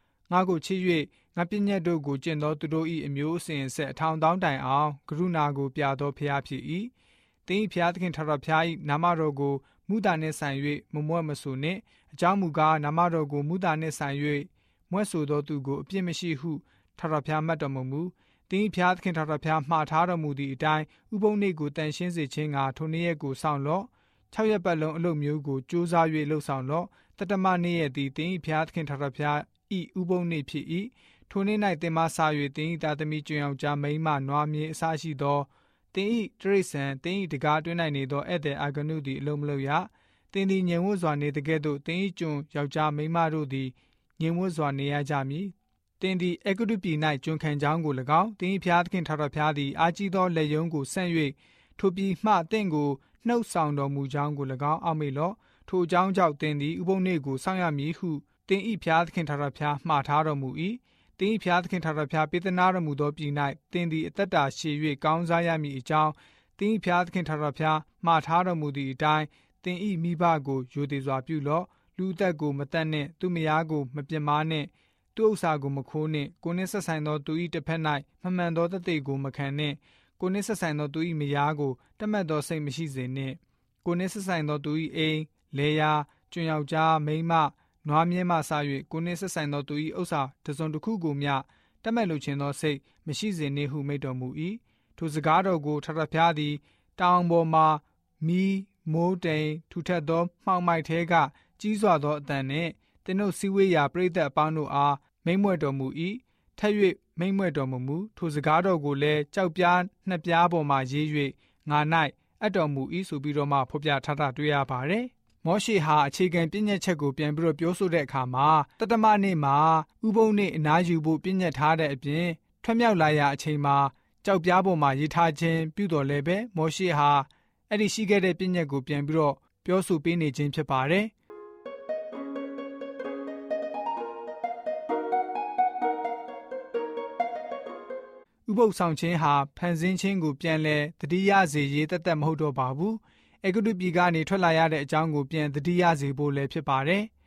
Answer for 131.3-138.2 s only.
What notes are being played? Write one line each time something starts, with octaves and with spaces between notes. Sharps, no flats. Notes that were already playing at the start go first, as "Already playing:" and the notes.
Already playing: F4 G#4
C#5
D#5
C#4 F4 G#4 C#5
C#5
C#5
C#5
C5
C#4 G#4 C#5
D#5
D#5
D#5
G#5
A#5
F4 A#4 G#5
D#5
F5
D#5
D#4 F#4 A#4 F5
F#5
G#5
F#5
D#4 A#4 F#5
F5
C#5
C5
D#4 F#4 A#4 C#5
C#5
F5
D#5
C#5
F4 G#4 C#5
C5